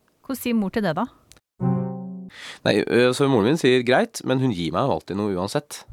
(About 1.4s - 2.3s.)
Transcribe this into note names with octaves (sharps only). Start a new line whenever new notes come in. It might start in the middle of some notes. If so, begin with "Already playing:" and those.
C3 F#3 C4